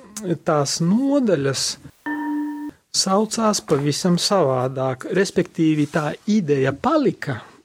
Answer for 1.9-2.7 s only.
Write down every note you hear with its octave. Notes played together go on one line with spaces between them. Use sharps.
D4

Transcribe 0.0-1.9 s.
tās nodaļas